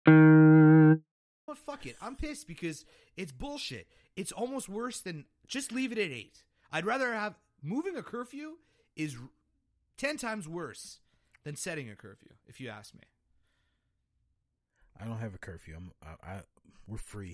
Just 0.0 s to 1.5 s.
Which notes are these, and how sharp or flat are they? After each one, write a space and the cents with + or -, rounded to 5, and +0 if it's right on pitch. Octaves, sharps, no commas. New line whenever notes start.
D#3 +10